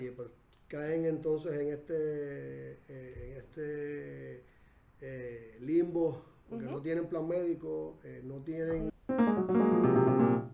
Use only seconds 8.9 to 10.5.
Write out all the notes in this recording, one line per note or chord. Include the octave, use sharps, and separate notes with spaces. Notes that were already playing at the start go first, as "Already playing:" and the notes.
C4
A#3
G#3
F#3
F#3
A#3
G#3
F3
C3
C3
C3
A#2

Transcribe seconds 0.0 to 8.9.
Y pues caen entonces en este, eh, en este eh, limbo porque no tienen plan médico, no tienen...